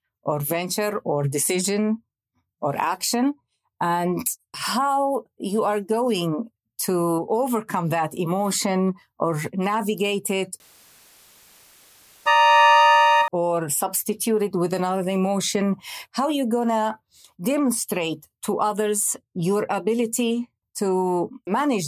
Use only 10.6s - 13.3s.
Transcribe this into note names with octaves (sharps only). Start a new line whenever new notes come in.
D5 A#5 D#6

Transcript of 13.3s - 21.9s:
or substitute it with another emotion. How you gonna demonstrate to others your ability to manage